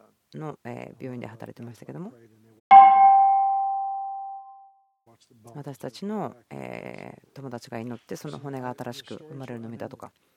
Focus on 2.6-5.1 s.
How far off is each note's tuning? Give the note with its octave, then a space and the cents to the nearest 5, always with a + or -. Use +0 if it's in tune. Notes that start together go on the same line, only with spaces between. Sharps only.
G5 +0 C6 +0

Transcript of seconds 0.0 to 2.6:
の病院で働いてましたけども